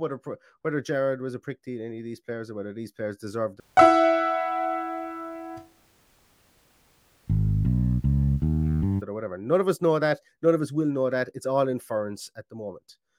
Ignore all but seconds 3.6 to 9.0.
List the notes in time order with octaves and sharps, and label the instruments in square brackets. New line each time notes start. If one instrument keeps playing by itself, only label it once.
[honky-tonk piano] E4 E5 F#5
[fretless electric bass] G#1
B1
C#2
D#2
G2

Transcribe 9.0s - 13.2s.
it or whatever. None of us know that. None of us will know that. It's all inference at the moment.